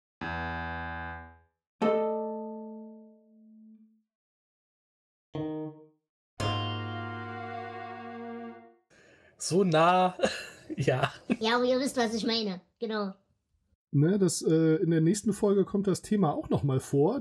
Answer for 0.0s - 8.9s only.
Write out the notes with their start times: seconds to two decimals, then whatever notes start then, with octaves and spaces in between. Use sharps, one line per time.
0.21 E2
1.82 A3 A4 D5 D#5
5.35 D#3
6.40 G#2 A#3 F4 F#4 F5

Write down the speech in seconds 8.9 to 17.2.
so nah, ja. Ja, aber ihr wisst, was ich meine. Genau. ne, das, äh, in der nächsten Folge kommt das Thema auch noch mal vor.